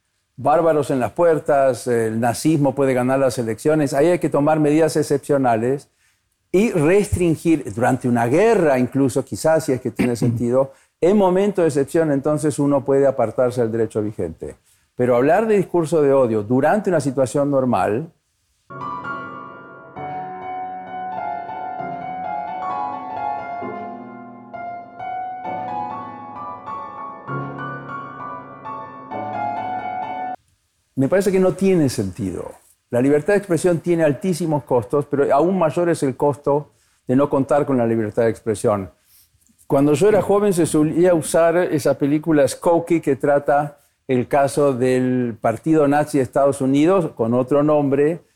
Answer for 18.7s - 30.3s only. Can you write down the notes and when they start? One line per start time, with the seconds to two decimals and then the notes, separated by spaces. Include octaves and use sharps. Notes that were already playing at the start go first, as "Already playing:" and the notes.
Already playing: F#2 C#3 F3 C#6 D6 F6
18.81 B5 D6
19.04 C#6 F6
19.96 F#2 D3 F#3 F#5
20.42 F#5
20.87 F#5
21.12 A5
21.17 F5 G#5
21.48 F#5 A5
21.79 F2 D3 F#3 F5
22.01 F#5
22.24 F5 G#5
22.47 F#5 A5
22.62 C#6
22.70 G#5 B5
22.93 F#5 A5
23.10 A5
23.16 F5 G#5
23.39 F5
23.61 B2 G#3 B3 F4 F5
24.54 F5
24.99 F#5
25.44 A2 F3 B3 D4 F#5 A5
25.68 G#5 B5
25.90 A5 C#6
26.36 B5 D6
26.66 A5 C#6
26.97 A5 C#6
27.27 C#2 C#3 F3 B3 F4 C#6 F6
27.58 D6 F#6
27.89 C#6 F6
28.20 B5 D6
28.65 A5 C#6
29.11 A2 G#3 D4 F#5 A5
29.33 F5 G#5
29.56 F#5 A5
29.79 F#5
30.02 F#5 A5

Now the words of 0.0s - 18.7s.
bárbaros en las puertas, el nazismo puede ganar las elecciones, ahí hay que tomar medidas excepcionales y restringir durante una guerra incluso, quizás si es que tiene sentido, en momento de excepción entonces uno puede apartarse del derecho vigente. Pero hablar de discurso de odio durante una situación normal